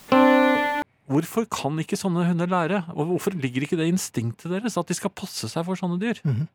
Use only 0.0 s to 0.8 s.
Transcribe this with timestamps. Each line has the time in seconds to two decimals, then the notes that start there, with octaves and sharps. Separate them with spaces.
0.12 C4 D4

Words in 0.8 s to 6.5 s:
hvorfor kan ikke sånne hunder lære? Og hvorfor ligger ikke det instinktet deres at de skal passe seg for sånne dyr? Mhm.